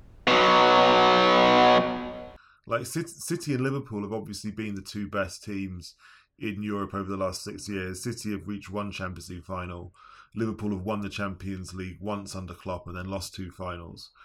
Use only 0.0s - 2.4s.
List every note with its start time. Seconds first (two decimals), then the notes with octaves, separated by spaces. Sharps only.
0.28 B2 F#3